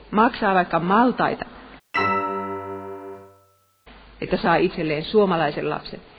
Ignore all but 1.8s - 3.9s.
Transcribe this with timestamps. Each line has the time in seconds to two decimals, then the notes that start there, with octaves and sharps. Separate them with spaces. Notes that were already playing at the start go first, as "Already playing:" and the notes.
1.94 G2 A#5 E6 B6 E7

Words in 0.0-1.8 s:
Maksaa vaikka maltaita,